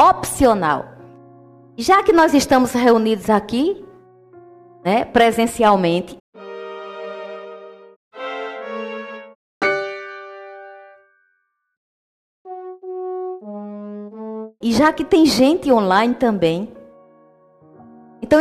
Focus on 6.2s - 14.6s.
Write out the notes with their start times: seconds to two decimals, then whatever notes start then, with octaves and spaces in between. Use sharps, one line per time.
6.36 G3 A#4 D#5
8.16 C#4 A4 C5 E5 F5 G5
8.60 A3 A#4 C#5
9.62 G4 D5 D6 F#6 C#7
12.45 F#4
12.82 F#4
13.43 G#3
14.12 A3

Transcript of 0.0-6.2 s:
opcional. Já que nós estamos reunidos aqui, né, presencialmente,